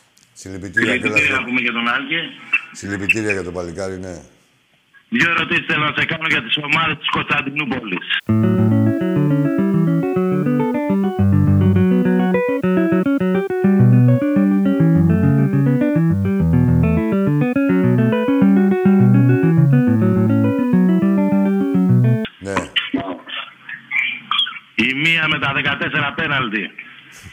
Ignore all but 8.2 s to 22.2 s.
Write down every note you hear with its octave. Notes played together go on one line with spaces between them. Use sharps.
A2
F#3
A2
C#4
E4
F#3
D3
C#4
E4
G3
E3
C#4
F#4
F#3
D3
B3
A4
D4
G3
F#4
G2
D3
G2
F#3
F#3
B3
F#3
F#4
B4
C#4
F#3
E4
F#3
C#4
F#3
G4
F#4
G3
B2
B3
C#5
D4
G3
G4
C#4
E3
F#2
A3
C#3
G3
C#3
B3
D4
E3
G2
G3
E2
B2
E2
A3
E4
G3
D3
B3
C#4
F#3
B2
A3
B4
C#4
G3
F#4
F#4
G3
B2
C#4
F#4
E3
C#3
B3
A2
F#3
A2
C#4
B4
B3
F#3
E4
G3
D4
G3
G4
C#4
F#3
B2
A3